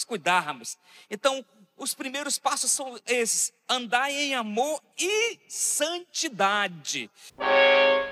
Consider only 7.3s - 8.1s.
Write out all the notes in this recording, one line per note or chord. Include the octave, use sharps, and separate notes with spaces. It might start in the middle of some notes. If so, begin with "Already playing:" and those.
G#2 C3 C4 C#5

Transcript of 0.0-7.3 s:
cuidarmos. Então, os primeiros passos são esses: andar em amor e santidade.